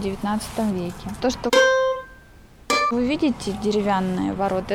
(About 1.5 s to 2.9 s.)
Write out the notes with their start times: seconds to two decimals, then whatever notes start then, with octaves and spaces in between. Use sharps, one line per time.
1.53 C5
2.70 D5